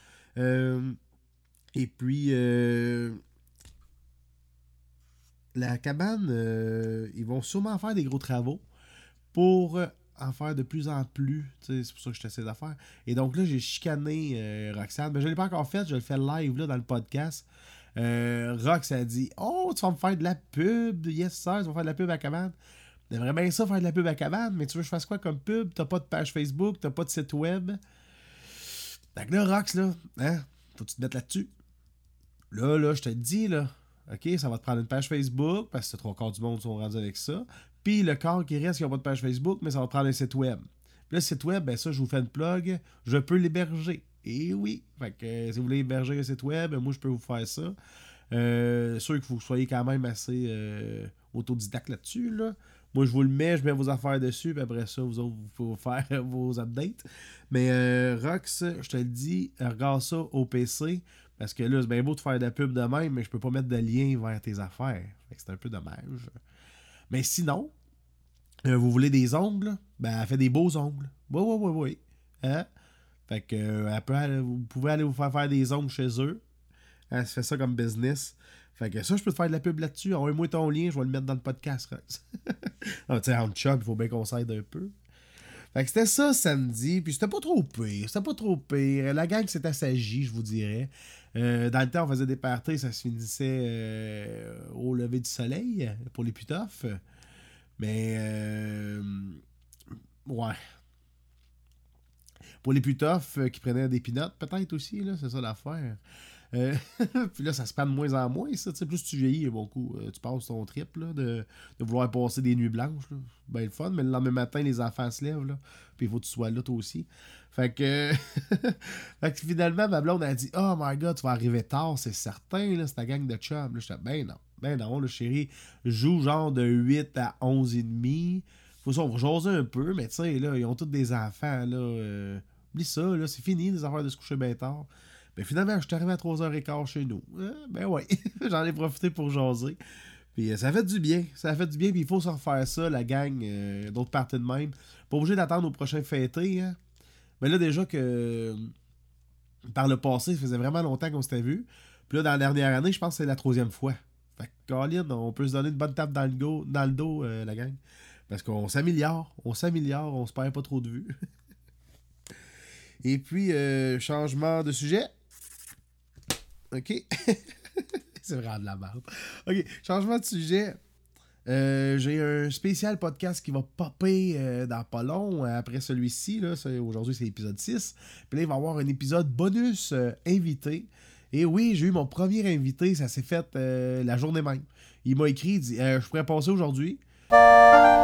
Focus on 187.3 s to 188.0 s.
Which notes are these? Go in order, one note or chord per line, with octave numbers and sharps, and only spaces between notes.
A#3 D5
D4 F5
G5